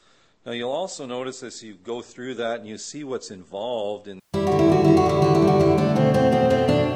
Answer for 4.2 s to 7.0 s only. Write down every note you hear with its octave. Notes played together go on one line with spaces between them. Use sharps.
G3 E4
D3 F#4
E4
G3 F#4
D3 E4
F#4
G3 E4
D3 F#4
E4
G3
F#4
D3 E4
A3 D4
B2 C4
A3 C4
B2 C4
A3 C4
B2 D4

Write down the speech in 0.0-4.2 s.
Now you'll also notice as you go through that and you see what's involved in